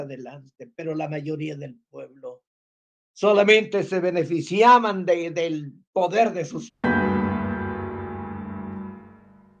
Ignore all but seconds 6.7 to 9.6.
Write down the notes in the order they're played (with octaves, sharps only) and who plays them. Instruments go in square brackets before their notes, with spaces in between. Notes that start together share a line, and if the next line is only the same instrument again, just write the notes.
[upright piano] F#1 D2 G2 B4 G6 B6